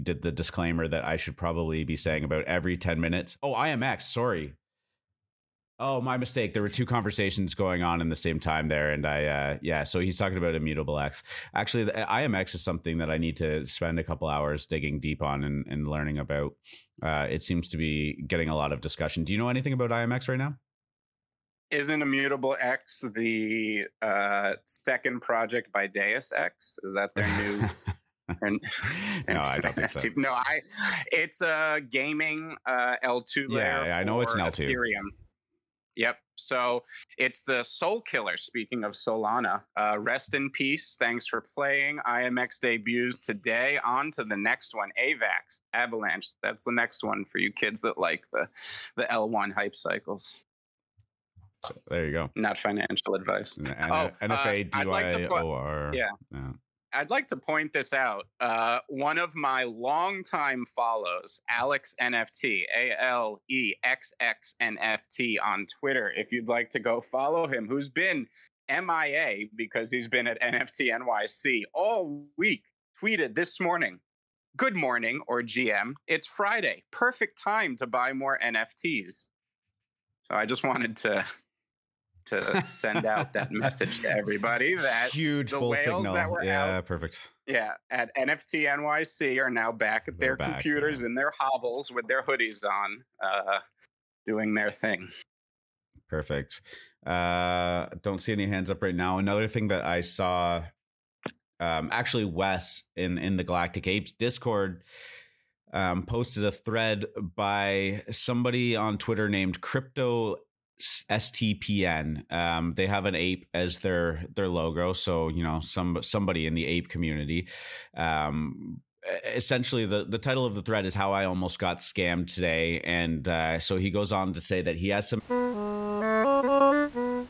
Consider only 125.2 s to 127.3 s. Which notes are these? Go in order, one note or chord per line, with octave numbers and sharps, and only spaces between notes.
B3
G#3
A3
C#4
B3
C#4
C#4
D4
B3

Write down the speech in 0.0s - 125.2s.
did the disclaimer that I should probably be saying about every ten minutes. Oh, IMX, sorry. Oh, my mistake. There were two conversations going on in the same time there, and I, uh, yeah. So he's talking about immutable X. Actually, the IMX is something that I need to spend a couple hours digging deep on and, and learning about. Uh, it seems to be getting a lot of discussion. Do you know anything about IMX right now? Isn't Immutable X the uh, second project by Deus X? Is that their new? and, no, I don't think so. No, I. It's a gaming uh, L2 layer. Yeah, yeah, I know it's an L2. Ethereum. Yep. So it's the Soul Killer. Speaking of Solana, uh, rest in peace. Thanks for playing. IMX debuts today. On to the next one. AVAX Avalanche. That's the next one for you kids that like the the L1 hype cycles. There you go. Not financial advice. N- Oh, NFA uh, I'd like yeah. yeah. I'd like to point this out. Uh, one of my longtime follows, Alex NFT, A L E X X N F T on Twitter. If you'd like to go follow him, who's been MIA because he's been at NFT NYC all week, tweeted this morning. Good morning, or GM. It's Friday. Perfect time to buy more NFTs. So I just wanted to to send out that message to everybody that Huge the whales signal. that were yeah, out- perfect. yeah, at NFT NYC are now back at They're their back, computers yeah. in their hovels with their hoodies on, uh, doing their thing. Perfect. Uh, don't see any hands up right now. Another thing that I saw, um, actually, Wes in in the Galactic Apes Discord um, posted a thread by somebody on Twitter named Crypto STPN. Um, they have an ape as their their logo, so you know some somebody in the ape community. Um, essentially the, the title of the thread is how i almost got scammed today. And uh, so he goes on to say that he has some